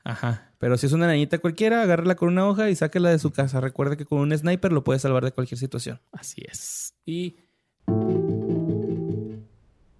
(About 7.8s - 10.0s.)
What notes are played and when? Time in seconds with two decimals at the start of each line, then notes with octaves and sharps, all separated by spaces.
7.88 A2 F4
8.01 F#4
8.08 E3
8.15 G4
8.28 A2
8.42 G4
8.49 E3
8.55 D#4
8.68 A2 G#4
8.82 G4
8.88 E3
8.96 G4
9.08 A2 G#4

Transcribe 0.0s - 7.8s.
Ajá. Pero si es una arañita cualquiera, agárrela con una hoja y sáquela de su casa. Recuerde que con un sniper lo puede salvar de cualquier situación. Así es. Y